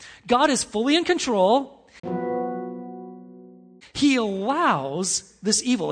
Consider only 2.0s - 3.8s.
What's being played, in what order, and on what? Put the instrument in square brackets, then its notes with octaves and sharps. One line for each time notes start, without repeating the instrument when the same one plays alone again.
[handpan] F3 F#3 B3 F#4 B4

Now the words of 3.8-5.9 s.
He allows this evil.